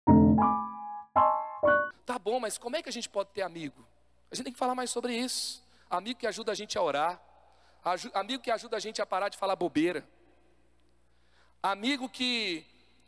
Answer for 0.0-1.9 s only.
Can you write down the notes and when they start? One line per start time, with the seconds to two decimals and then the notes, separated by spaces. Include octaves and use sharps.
0.07 F1 D3 A#5
0.38 G#5 B5 D6
1.15 D#5 G#5 A5 C6 C#6 E6
1.63 D5 C#6 F#6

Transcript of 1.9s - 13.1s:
Tá bom, mas como é que a gente pode ter amigo? A gente tem que falar mais sobre isso. Amigo que ajuda a gente a orar. Amigo que ajuda a gente a parar de falar bobeira. Amigo que